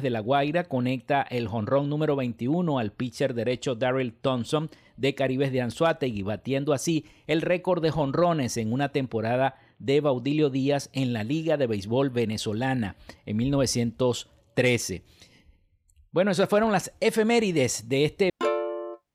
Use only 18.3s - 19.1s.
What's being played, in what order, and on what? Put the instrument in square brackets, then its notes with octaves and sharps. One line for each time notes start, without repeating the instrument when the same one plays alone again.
[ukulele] F4 A4 D5